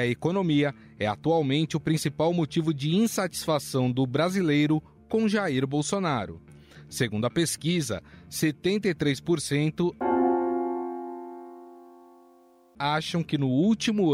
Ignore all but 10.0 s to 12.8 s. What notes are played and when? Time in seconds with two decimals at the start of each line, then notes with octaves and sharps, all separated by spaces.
10.01 C4 F4 F#4 F#5 G#5 A5